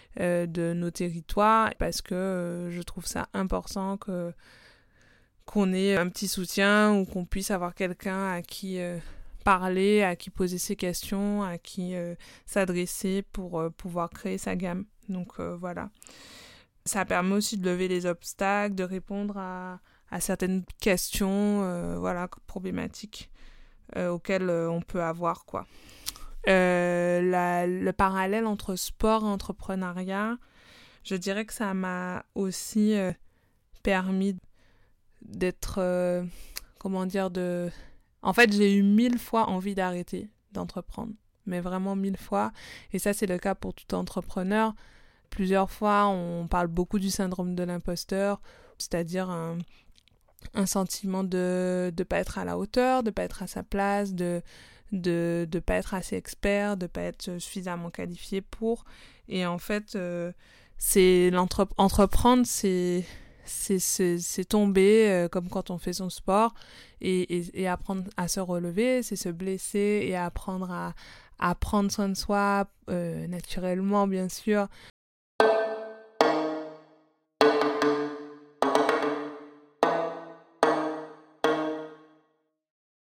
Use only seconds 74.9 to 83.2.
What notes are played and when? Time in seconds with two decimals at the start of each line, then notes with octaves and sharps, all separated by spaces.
75.40 A3
76.21 D#3
77.41 D3
77.61 D3
77.82 D3
78.62 C#3
78.75 D3
78.89 D#3
79.02 D3
79.83 E3
80.63 D#3
81.44 D#3